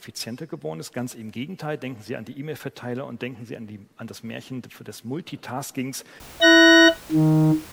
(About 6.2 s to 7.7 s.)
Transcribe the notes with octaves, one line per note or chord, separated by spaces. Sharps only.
E4 F#6 A#6
D#3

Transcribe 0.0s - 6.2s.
effizienter geworden ist. Ganz im Gegenteil, denken Sie an die E-Mail-Verteiler und denken Sie an, die, an das Märchen des Multitaskings,